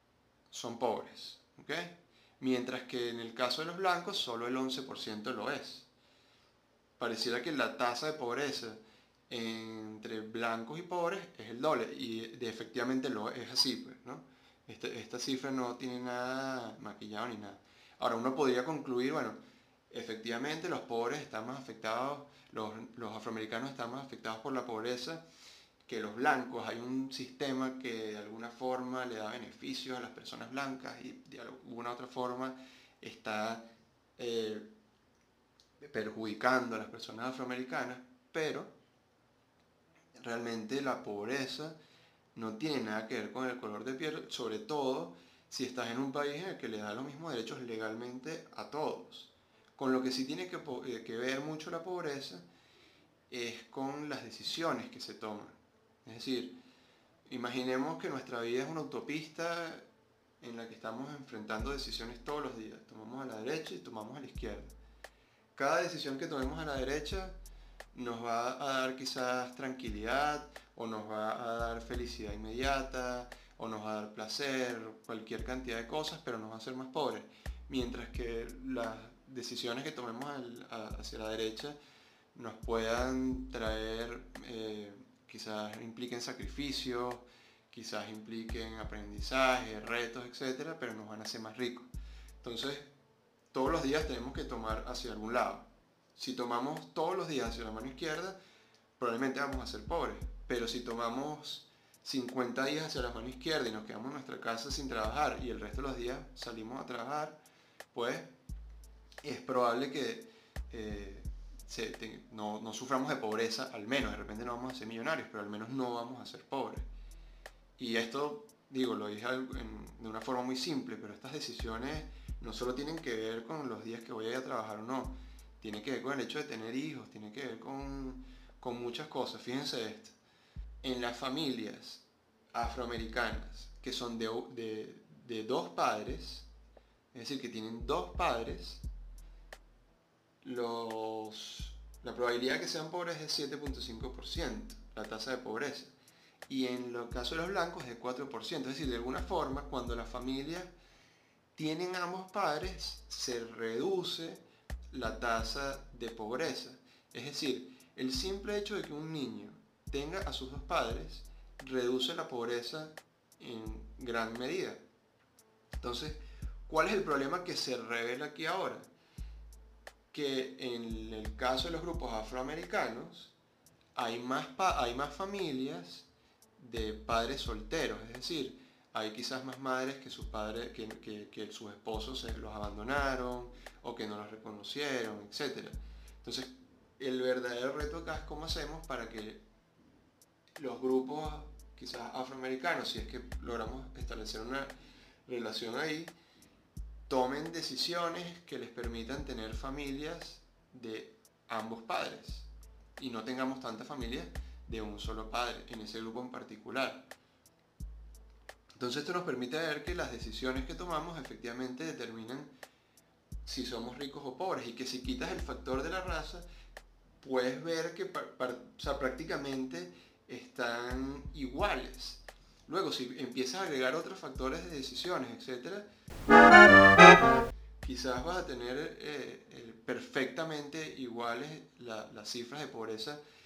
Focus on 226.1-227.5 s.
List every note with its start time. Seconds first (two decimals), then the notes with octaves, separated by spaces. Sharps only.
226.30 E3 A#3 D4 G#4
226.50 G#3 F4 F#5 F6
226.66 G2 D5
226.98 F3 F#3 G#4 E5 G5 D#6
227.20 C3 A#3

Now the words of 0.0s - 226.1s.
son pobres, mientras que en el caso de los blancos solo el 11% lo es. Pareciera que la tasa de pobreza entre blancos y pobres es el doble, y efectivamente lo es así, pues, ¿no? Este, esta cifra no tiene nada maquillado ni nada. Ahora uno podría concluir, bueno, efectivamente los pobres están más afectados, los, los afroamericanos están más afectados por la pobreza que los blancos, hay un sistema que de alguna forma le da beneficios a las personas blancas y de alguna otra forma está eh, perjudicando a las personas afroamericanas, pero realmente la pobreza no tiene nada que ver con el color de piel, sobre todo si estás en un país en el que le da los mismos derechos legalmente a todos. Con lo que sí tiene que, eh, que ver mucho la pobreza es con las decisiones que se toman. Es decir, imaginemos que nuestra vida es una autopista en la que estamos enfrentando decisiones todos los días. Tomamos a la derecha y tomamos a la izquierda. Cada decisión que tomemos a la derecha nos va a dar quizás tranquilidad o nos va a dar felicidad inmediata o nos va a dar placer, cualquier cantidad de cosas, pero nos va a hacer más pobres. Mientras que las decisiones que tomemos hacia la derecha nos puedan traer, eh, quizás impliquen sacrificios, quizás impliquen aprendizaje, retos, etcétera, pero nos van a hacer más ricos. Entonces, todos los días tenemos que tomar hacia algún lado. Si tomamos todos los días hacia la mano izquierda, probablemente vamos a ser pobres. Pero si tomamos 50 días hacia la mano izquierda y nos quedamos en nuestra casa sin trabajar y el resto de los días salimos a trabajar, pues es probable que eh, no, no, suframos de pobreza, al menos, de repente no vamos a ser millonarios, pero al menos no vamos a ser pobres. Y esto, digo, lo dije de una forma muy simple, pero estas decisiones no solo tienen que ver con los días que voy a ir a trabajar o no, tiene que ver con el hecho de tener hijos, tiene que ver con, con muchas cosas. Fíjense esto, en las familias afroamericanas que son de, de, de dos padres, es decir, que tienen dos padres, los, la probabilidad de que sean pobres es 7.5%, la tasa de pobreza. Y en el caso de los blancos es de 4%. Es decir, de alguna forma, cuando las familias tienen ambos padres, se reduce la tasa de pobreza. Es decir, el simple hecho de que un niño tenga a sus dos padres reduce la pobreza en gran medida. Entonces, ¿cuál es el problema que se revela aquí ahora? Que en el caso de los grupos afroamericanos hay más, hay más familias de padres solteros, es decir, hay quizás más madres que sus padres, que, sus esposos los abandonaron o que no los reconocieron, etc. Entonces, el verdadero reto acá es cómo hacemos para que los grupos quizás afroamericanos, si es que logramos establecer una relación ahí, tomen decisiones que les permitan tener familias de ambos padres y no tengamos tantas familias de un solo padre en ese grupo en particular. Entonces esto nos permite ver que las decisiones que tomamos efectivamente determinan si somos ricos o pobres y que si quitas el factor de la raza, puedes ver que prácticamente están iguales. Luego, si empiezas a agregar otros factores de decisiones, etc.,